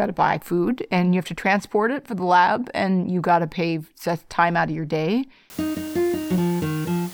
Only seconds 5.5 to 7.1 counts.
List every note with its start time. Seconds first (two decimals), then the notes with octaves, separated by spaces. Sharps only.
5.58 D#4
5.77 D#4
5.95 F4
6.13 D#4
6.30 F#3
6.38 F3
6.62 D#3
6.87 F3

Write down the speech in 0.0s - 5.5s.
got to buy food and you have to transport it for the lab and you got to pay set time out of your day